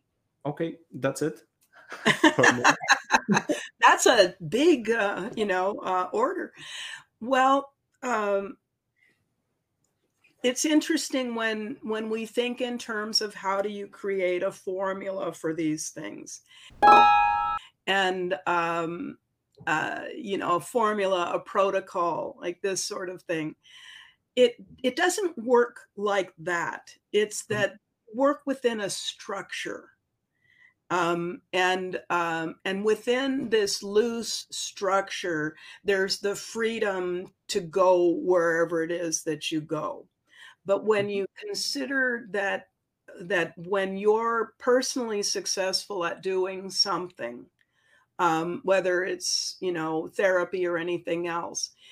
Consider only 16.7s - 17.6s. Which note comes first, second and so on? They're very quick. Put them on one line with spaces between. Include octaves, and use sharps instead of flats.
G#5 E6 D#6 A#5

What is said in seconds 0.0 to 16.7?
Okay, that's it. that's a big, uh, you know, uh, order. Well, um, it's interesting when when we think in terms of how do you create a formula for these things,